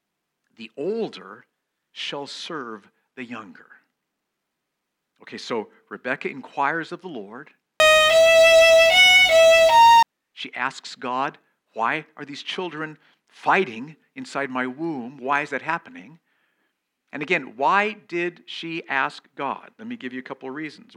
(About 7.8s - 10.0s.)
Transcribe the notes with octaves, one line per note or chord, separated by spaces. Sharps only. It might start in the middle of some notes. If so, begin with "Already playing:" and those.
Already playing: D#5
E5
F#5
E5
A#5